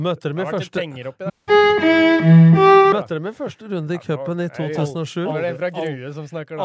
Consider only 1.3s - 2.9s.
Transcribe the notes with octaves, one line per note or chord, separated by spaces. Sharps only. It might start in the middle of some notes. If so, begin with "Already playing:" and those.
G#4
E4
E3
G4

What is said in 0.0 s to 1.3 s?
Møtte dem i første,